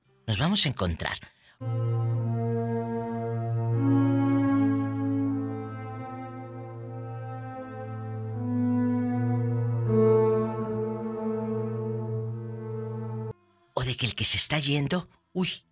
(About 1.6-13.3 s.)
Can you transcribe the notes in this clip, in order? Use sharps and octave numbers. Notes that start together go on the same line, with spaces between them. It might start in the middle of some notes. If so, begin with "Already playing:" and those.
Already playing: A#2 C4
A#3
A#2
C#4
A2
C4
A#2
C4
A2
B3
A#2
A3
A#2 A3
A#2 A3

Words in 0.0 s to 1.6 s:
nos vamos a encontrar,